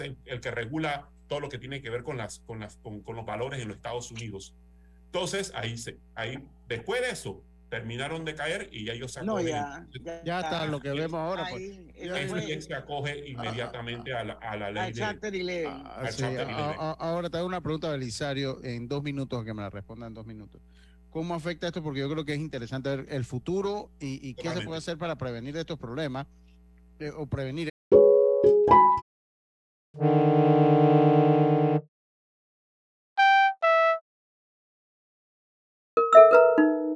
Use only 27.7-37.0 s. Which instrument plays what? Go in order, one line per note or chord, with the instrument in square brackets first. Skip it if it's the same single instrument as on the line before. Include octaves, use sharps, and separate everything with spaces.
[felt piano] G#4 B4 C#5
G#4
G#5 B5
[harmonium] D3 D#3
[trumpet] G5
E5
[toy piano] A#4
A4 E5 E6
A#4 B4 A#5
D#4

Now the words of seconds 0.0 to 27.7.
el, el, que regula todo lo que tiene que ver con, las, con, las, con, con los valores en los Estados Unidos. Entonces, ahí, se, ahí después de eso, terminaron de caer y ya ellos se no, ya, ya, ya, está lo que vemos ahora. Ahí, pues, se acoge inmediatamente a la, a la ley. Al charter y ley. Ah, sí, a, ahora te hago una pregunta, Belisario, en dos minutos, que me la responda en dos minutos. ¿Cómo afecta esto? Porque yo creo que es interesante ver el futuro y, y qué se puede hacer para prevenir estos problemas eh, o prevenir